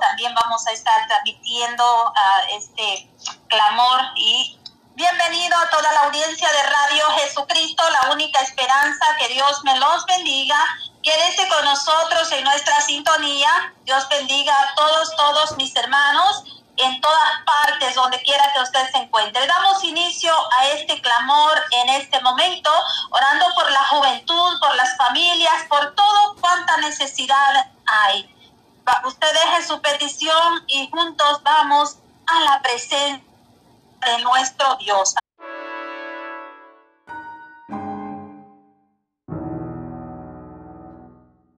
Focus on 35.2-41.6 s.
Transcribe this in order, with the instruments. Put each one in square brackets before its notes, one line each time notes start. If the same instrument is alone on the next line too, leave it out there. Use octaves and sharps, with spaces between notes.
[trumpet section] D4 E4 F#4 A4 B4 C#5
[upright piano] A#5 F#6
G1 D3 G#3 G5 C6
B1 E2 B2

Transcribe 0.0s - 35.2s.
También vamos a estar transmitiendo uh, este clamor y bienvenido a toda la audiencia de Radio Jesucristo, la única esperanza. Que Dios me los bendiga Quédese con nosotros en nuestra sintonía. Dios bendiga a todos, todos mis hermanos en todas partes, donde quiera que usted se encuentre. Damos inicio a este clamor en este momento, orando por la juventud, por las familias, por todo cuanta necesidad hay. Usted deje su petición y juntos vamos a la presencia de nuestro Dios.